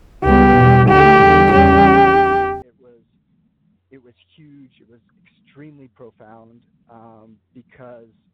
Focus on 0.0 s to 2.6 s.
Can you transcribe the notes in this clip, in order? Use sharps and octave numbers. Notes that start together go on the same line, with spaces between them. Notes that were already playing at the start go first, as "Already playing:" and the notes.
C#2 C#3 G3 B3 G4
E2 B2 G3
D2 D3 A3 G4
E2 D3 G3
E2 C#3 G3 C#4 G4